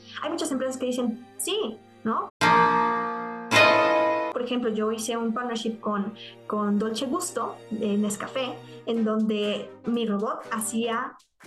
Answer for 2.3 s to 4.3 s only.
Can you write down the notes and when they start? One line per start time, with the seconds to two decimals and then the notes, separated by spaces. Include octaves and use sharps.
2.41 F3 A#3
3.51 C#4 E4 F4 A4 B4 D#5